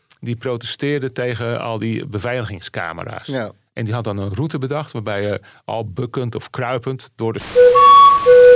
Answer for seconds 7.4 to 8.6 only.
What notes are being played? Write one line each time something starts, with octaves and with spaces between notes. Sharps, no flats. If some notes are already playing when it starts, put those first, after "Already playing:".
B4
C#6
B4